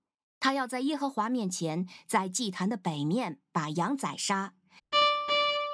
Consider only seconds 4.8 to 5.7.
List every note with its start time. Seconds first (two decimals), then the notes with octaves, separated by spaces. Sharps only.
4.93 D5
5.29 D5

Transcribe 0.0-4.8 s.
他要在耶和华面前，在祭坛的北面把羊宰杀。